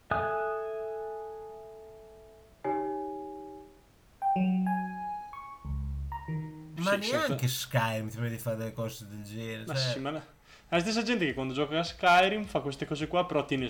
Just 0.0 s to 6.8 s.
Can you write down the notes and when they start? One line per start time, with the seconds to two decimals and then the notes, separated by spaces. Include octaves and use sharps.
0.11 A4 E5 G#5 D#6 F#6
2.64 D#4 G4 C#5 G#5
4.22 G5
4.36 F#3
4.66 G#5
5.33 C#6
5.65 C#2
6.12 A#5
6.28 D#3